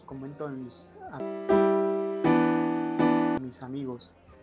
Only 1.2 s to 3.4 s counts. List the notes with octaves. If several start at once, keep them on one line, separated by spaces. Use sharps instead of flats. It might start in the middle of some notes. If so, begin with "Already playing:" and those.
Already playing: G3 E4
G3 E4 G4
E3 B3 D4
E3 B3 D4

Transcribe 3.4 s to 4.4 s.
mis amigos